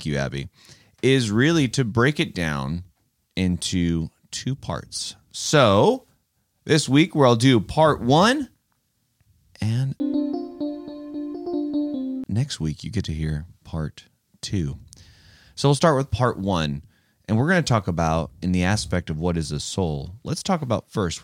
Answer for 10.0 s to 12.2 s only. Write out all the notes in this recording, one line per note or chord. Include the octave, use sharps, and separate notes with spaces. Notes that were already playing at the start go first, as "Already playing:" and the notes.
Already playing: C4 D4 F4
D4
F4
D4
D4
D4
F4
F4
D4
D4
C4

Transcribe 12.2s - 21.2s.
next week, you get to hear part two. So we'll start with part one, and we're going to talk about, in the aspect of what is a soul, let's talk about first